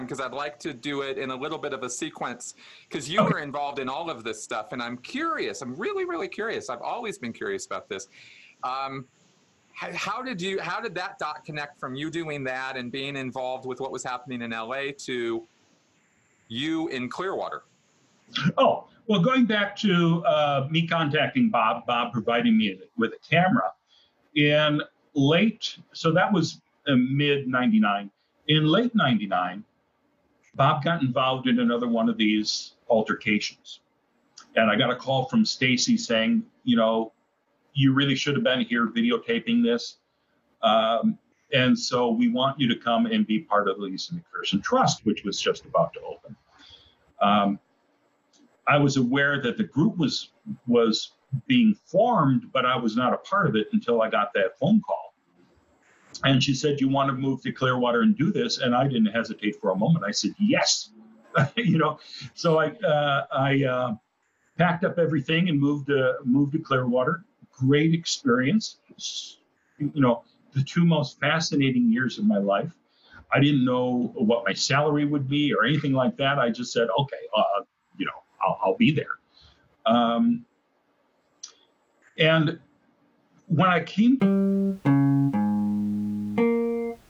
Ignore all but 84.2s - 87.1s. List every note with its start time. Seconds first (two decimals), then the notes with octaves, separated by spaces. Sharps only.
84.21 G3
84.86 C#3
85.33 G#2
86.38 A#3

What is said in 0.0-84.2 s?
because I'd like to do it in a little bit of a sequence because you okay. were involved in all of this stuff, and I'm curious. I'm really, really curious. I've always been curious about this. Um, how, did you? How did that dot connect from you doing that and being involved with what was happening in LA to you in Clearwater? Oh, well, going back to uh, me contacting Bob, Bob providing me with a camera in late, so that was uh, mid 99. In late 99, Bob got involved in another one of these altercations. And I got a call from Stacy saying, you know, you really should have been here videotaping this. Um, and so we want you to come and be part of the Lisa McPherson Trust, which was just about to open. Um, I was aware that the group was was being formed, but I was not a part of it until I got that phone call. And she said, "You want to move to Clearwater and do this?" And I didn't hesitate for a moment. I said, "Yes." you know, so I uh, I uh, packed up everything and moved to moved to Clearwater. Great experience. You know, the two most fascinating years of my life. I didn't know what my salary would be or anything like that. I just said, okay, uh, you know, I'll, I'll be there. Um, and when I came